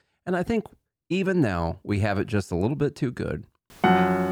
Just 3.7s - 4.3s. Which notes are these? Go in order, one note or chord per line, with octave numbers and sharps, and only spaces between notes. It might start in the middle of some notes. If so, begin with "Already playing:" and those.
F#2 F3 F#5